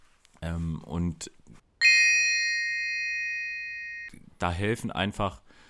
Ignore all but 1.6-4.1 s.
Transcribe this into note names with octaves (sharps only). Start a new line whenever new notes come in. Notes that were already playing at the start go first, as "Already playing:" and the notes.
A#6 C7 D#7